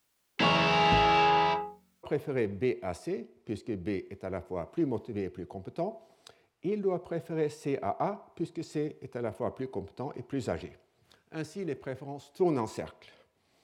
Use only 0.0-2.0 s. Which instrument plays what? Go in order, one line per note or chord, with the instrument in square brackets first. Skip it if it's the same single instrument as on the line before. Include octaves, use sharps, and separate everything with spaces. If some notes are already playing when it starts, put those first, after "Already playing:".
[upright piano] F#1 E2 C#6 [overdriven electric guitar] E4 A#4 [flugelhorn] G#4
[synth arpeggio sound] A1